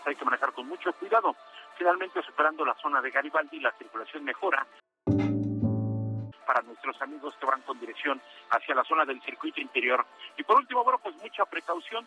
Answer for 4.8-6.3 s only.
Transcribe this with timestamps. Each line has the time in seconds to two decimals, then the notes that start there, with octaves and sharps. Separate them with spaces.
5.07 A1 A2 G3 D4
5.62 A1 A2 G3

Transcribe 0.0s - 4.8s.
Hay que manejar con mucho cuidado. Finalmente, superando la zona de Garibaldi, la circulación mejora